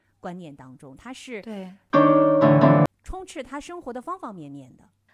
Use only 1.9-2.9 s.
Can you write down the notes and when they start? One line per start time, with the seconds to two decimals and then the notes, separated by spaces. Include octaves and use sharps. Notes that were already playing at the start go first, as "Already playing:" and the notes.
1.93 D#3 D4 C#5 D6 G6
2.41 A2 D3 E3
2.61 D3 E3 F3 C4 D4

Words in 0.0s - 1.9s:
观念当中，它是对